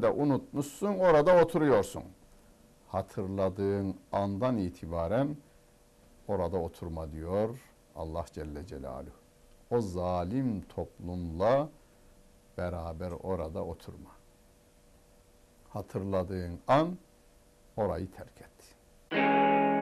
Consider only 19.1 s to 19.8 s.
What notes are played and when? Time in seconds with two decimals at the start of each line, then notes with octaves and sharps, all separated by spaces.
19.12 E3 G#3 C#4